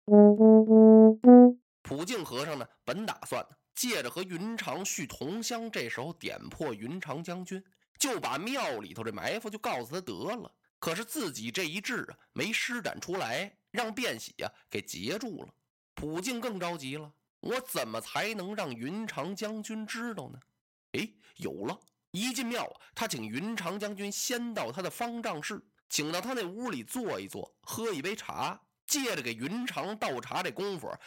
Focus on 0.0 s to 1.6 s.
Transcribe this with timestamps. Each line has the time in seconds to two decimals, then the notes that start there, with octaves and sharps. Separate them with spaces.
0.10 G#3
0.39 A3
0.68 A3
1.26 B3